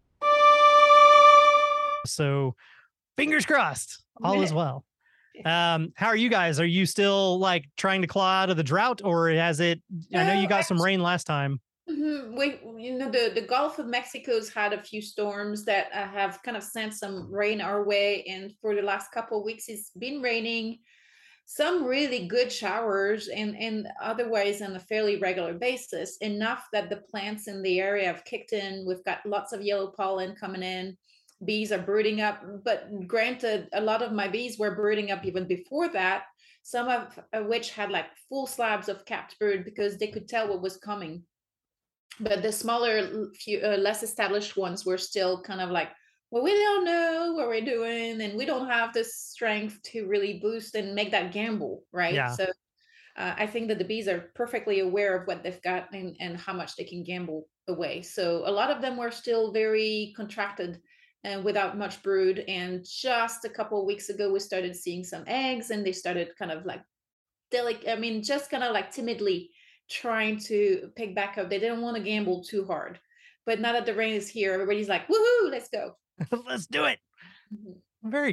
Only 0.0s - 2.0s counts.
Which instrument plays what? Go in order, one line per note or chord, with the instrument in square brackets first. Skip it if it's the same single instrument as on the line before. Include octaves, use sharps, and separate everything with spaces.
[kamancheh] D5 D6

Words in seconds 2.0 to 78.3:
So fingers crossed, all is well. Um, how are you guys? Are you still like trying to claw out of the drought or has it I know you No, got some rain last time. Mhm. We, you know, the, the Gulf of Mexico's had a few storms that uh, have kind of sent some rain our way, and for the last couple of weeks, it's been raining. Some really good showers and and otherwise on a fairly regular basis enough that the plants in the area have kicked in. We've got lots of yellow pollen coming in. Bees are brooding up but granted a lot of my bees were brooding up even before that some of which had like full slabs of capped brood because they could tell what was coming. But the smaller few uh, less established ones were still kind of like well, we don't know what we're doing and we don't have the strength to really boost and make that gamble, right? Yeah. So uh, I think that the bees are perfectly aware of what they've got and, and how much they can gamble away. So a lot of them were still very contracted and without much brood. And just a couple of weeks ago, we started seeing some eggs and they started kind of like delicate, I mean, just kind of like timidly trying to pick back up. They didn't want to gamble too hard. But now that the rain is here, everybody's like, woohoo, let's go. Let's do it. Mhm. Very